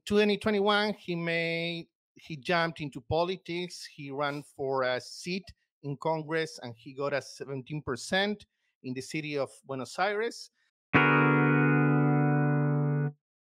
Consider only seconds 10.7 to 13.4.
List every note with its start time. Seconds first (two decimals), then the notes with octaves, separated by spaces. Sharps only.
10.95 D3 B3 F#4 G#4 A#4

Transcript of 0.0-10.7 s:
2021, he made he jumped into politics. He ran for a seat in Congress and he got a 17% in the city of Buenos Aires.